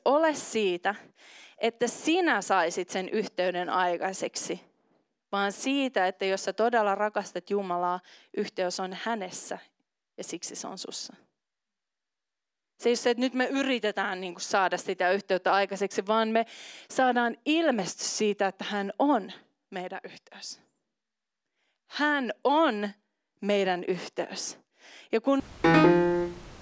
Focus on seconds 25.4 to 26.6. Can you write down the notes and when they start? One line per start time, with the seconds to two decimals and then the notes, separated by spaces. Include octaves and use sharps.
25.64 E3
25.74 D#4
25.84 F3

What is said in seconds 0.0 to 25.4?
ole siitä, että sinä saisit sen yhteyden aikaiseksi, vaan siitä, että jos sä todella rakastat Jumalaa, yhteys on hänessä ja siksi se on sussa. Se ei ole se, että nyt me yritetään niin kuin saada sitä yhteyttä aikaiseksi, vaan me saadaan ilmestys siitä, että hän on meidän yhteys. Hän on meidän yhteys. Ja kun